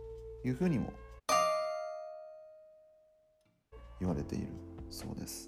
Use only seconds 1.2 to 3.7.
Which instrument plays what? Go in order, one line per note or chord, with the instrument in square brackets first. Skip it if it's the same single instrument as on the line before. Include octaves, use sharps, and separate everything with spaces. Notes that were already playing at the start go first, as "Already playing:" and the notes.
[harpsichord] D#5 [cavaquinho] F5 D6